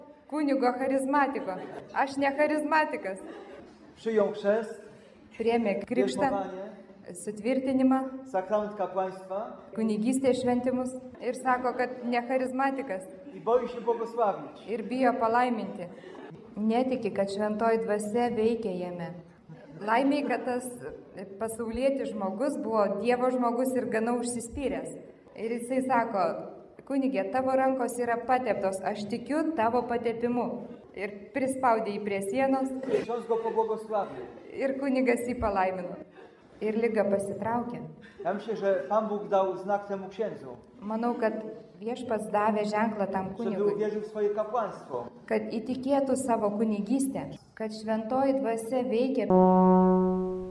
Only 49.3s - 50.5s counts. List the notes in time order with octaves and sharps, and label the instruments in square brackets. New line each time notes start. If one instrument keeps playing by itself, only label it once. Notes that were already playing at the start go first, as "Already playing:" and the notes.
Already playing: [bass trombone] F#3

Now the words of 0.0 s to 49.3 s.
kunigo charizmatiko. Aš ne charizmatikas. Przyjął chrzest, Priemė krikštą, sutvirtinimą, sakrament kapłaństwa kunigystės šventimus ir sako, kad ne charizmatikas i boi się błogosławić. ir bijo palaiminti. Netiki, kad šventoji dvasia veikia jame. Laimiai, kad tas pasaulietis žmogus buvo Dievo žmogus ir gana užsispyręs. Ir jisai sako, kunigė, tavo rankos yra pateptos, aš tikiu tavo patepimu. Ir prispaudė jį prie sienos ir kunigas jį palaimino. Ir lyga pasitraukė. Ja myślę, że Pan Bóg dał znak temu księdzu, Manau, kad viešpats davė ženklą tam żeby kunigui, uwierzył w swoje kapłaństwo. kad įtikėtų savo kunigystę, kad šventoji dvasia veikia